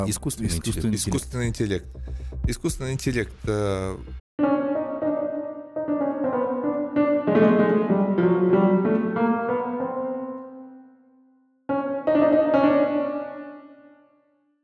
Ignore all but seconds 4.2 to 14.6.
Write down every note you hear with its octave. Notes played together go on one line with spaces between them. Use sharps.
D4
C#4
D#4
D#4
D4
D#4
D4
C#4
C4
B3
D4
D4
G#3
A3
G#3
G#3
G3
F3
F#3
F#3
G3
A3
A#3
B3
C4
C#4
D#4
D4
D#4
D#4
C#4
D4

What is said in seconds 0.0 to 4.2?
искусственный, искусственный, интеллект. искусственный интеллект. Искусственный интеллект э,